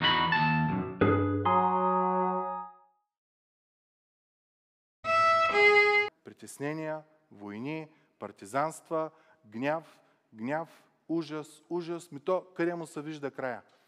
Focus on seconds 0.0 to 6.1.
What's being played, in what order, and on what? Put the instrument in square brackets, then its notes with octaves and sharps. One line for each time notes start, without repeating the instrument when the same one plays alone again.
[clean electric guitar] E2 D#4 F#4 B4 B5
D#2 A5
B1 F#2
[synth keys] G2 [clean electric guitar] D4 G#4 B4
[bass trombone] F#3 [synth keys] G#5 A#5 D#6 [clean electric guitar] C6
[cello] E5
G#4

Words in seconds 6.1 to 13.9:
притеснения, войни, партизанства, гняв, гняв, ужас, ужас. Ми то, къде му се вижда края?